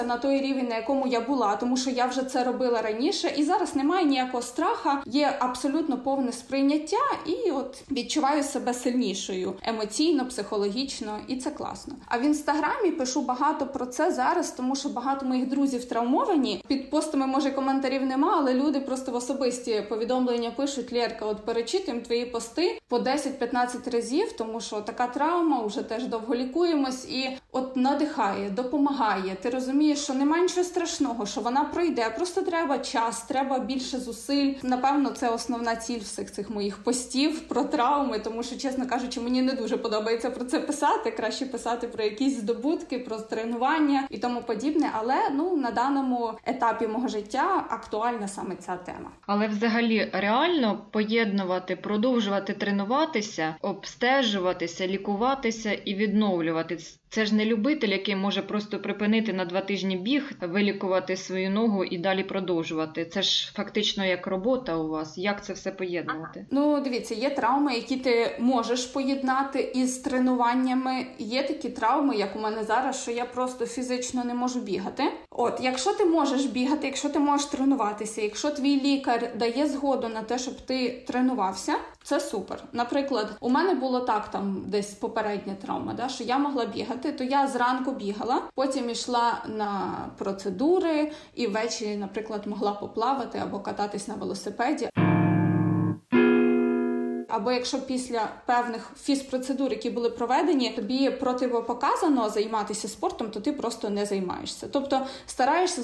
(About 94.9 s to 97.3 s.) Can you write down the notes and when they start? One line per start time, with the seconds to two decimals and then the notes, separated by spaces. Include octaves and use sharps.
94.97 A2 D3 D#3 F3
96.12 B3 F4 G#4